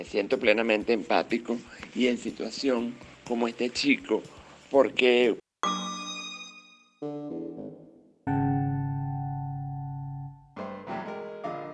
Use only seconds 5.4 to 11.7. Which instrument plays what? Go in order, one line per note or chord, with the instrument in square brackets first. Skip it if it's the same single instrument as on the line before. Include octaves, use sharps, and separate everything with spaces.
[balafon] F#3 A#3 D4 [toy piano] D6 [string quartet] D#6
[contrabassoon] D3
E2
G#1
[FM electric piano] G#1 C#3 F#5 G5 A5
[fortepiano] G2 A3 C5
E2 C3 F#3 G3 A3
G#3 A#4
A#1 A#2 D3 D#5 F5 D6